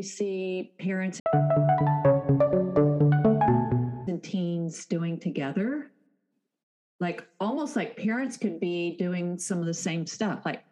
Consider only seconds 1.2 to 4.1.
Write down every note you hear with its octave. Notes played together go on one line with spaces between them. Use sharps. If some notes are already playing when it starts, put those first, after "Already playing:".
E5
D3 F#5
E5
D3
F#5
D3 B5
A5
C#3 C#5
C#3
D5
F#3
D3 D5
D3
F#5
A3
G#5
B2 A5
B2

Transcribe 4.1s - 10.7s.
and teens doing together? Like almost like parents could be doing some of the same stuff. Like